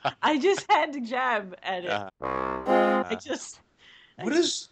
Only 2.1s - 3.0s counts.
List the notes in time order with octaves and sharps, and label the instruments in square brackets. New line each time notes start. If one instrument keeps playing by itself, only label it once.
[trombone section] C2
[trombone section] G#3 [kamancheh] C4 F4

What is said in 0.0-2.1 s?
I just had to jab at it.